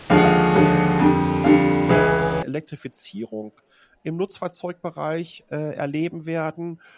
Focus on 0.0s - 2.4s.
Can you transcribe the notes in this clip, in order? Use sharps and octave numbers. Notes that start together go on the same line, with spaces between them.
D#2 D3 F3 G#3 F5
F#5
F5
D#2 D3 F3 G#3
F2 D3 G3
F2 D3 G3 F5
C#2 C#3 E3 G#3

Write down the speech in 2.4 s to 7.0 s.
Elektrifizierung im Nutzfahrzeugbereich äh, erleben werden